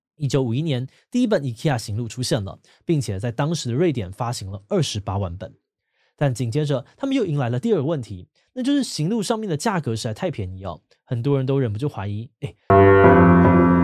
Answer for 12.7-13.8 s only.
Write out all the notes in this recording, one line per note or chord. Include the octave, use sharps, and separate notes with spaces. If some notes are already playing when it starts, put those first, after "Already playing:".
Already playing: G2
F2
F2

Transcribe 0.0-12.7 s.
一九五一年，第一本 IKEA 行录出现了，并且在当时的瑞典发行了二十八万本。但紧接着，他们又迎来了第二个问题，那就是行录上面的价格实在太便宜哦，很多人都忍不住怀疑，诶，